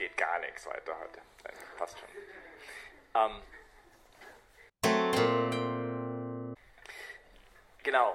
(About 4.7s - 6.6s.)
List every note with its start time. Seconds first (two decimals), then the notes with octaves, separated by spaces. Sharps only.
4.83 F#3 A3 C4
5.13 A#2 C4
5.52 G5